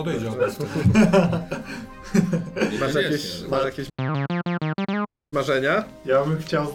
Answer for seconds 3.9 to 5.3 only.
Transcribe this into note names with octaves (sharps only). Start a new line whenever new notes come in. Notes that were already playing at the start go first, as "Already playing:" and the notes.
C3
D#3
C#3
F3
F3
D#3
G3
G3
G#3